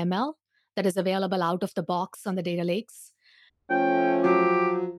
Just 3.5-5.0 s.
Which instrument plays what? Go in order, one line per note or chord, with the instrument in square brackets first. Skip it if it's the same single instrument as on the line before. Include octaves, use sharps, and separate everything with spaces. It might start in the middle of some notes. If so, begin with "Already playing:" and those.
[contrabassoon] F3 [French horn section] A3 C#4 [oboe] G5
[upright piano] F#3 [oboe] G4